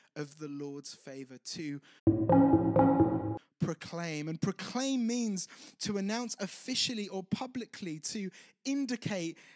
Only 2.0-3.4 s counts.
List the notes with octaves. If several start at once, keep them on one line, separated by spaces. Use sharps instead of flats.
A2
F3 C#4
A2
F3 C#4
A2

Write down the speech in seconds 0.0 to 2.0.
of the Lord's favor, to